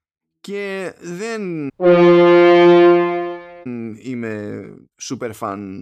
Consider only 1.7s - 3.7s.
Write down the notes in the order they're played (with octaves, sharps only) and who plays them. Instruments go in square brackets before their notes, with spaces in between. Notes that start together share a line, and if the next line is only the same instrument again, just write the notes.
[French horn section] F3 F4